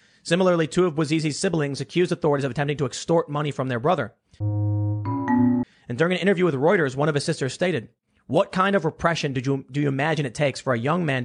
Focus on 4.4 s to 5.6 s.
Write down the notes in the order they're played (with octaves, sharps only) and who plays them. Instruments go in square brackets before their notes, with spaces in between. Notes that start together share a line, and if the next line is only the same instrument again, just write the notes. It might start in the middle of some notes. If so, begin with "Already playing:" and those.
Already playing: [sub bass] G#2
[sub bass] A#2 [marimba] C#4
[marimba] B3
[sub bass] A#2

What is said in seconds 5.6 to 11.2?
And during an interview with Reuters, one of his sisters stated, what kind of repression do you, do you imagine it takes for a young man